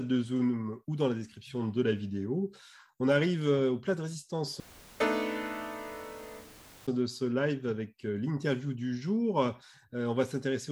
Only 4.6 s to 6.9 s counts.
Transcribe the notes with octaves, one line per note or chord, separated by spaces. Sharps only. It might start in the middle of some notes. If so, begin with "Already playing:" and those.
A3 B3 D4 D#4 A4 B4